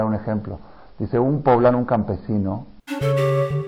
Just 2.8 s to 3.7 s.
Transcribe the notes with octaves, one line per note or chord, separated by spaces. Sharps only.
C#4 D4
C#3 A4 C#5
G4
D3